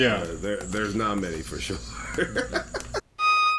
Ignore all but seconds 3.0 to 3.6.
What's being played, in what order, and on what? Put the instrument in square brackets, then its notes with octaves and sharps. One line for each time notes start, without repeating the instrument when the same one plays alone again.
[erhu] D#6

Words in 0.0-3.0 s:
Yeah. Uh, there, there's not many for sure.